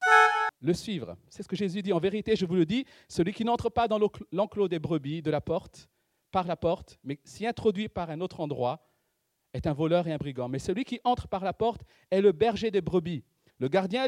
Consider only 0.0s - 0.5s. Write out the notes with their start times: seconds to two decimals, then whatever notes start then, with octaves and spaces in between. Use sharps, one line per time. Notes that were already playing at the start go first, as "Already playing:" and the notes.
0.02 F#5
0.07 A4
0.11 G#5